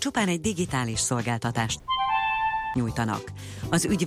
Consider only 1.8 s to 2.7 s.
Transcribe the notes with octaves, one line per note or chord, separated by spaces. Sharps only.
C6
G5
A5